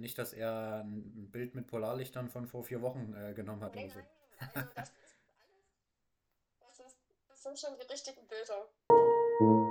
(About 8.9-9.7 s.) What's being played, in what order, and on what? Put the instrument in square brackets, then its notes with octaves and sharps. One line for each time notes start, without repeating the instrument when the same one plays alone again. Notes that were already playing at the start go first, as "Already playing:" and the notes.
Already playing: [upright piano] A#4 A#5
[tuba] A2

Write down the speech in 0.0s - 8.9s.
Nicht, dass er ein Bild mit Polarlichtern von vor vier Wochen äh, genommen hat. Nein, nein, also das ist alles. Das, ist, das sind schon die richtigen Bilder.